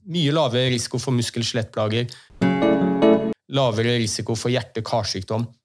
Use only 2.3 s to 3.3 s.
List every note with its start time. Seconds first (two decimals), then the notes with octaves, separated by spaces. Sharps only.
2.41 C#3 F#3
2.62 A3 E4 A4 D5
2.81 F#3
3.02 A3 E4 A4 D5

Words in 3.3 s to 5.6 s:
lavere risiko for hjerte-karsykdom,